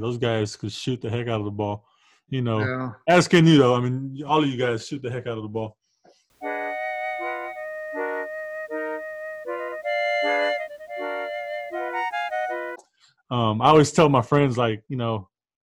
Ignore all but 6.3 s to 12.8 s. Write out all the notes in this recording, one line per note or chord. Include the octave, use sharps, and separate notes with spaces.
D4 G#4 B4 D#5 F#5
F4 B4
D#5
D4 F#4 A#4
D#4 A#4 D#5
F4 B4 D5
D#5
D#5
D5 F5
D4 G#4 B4
D#5
D5
D#5
D5 F5
D4 F#4 A#4
F4 B4 D#5 F#5
F#5 A#5
F5 G#5
D#5 F#5
F4 B4 D#5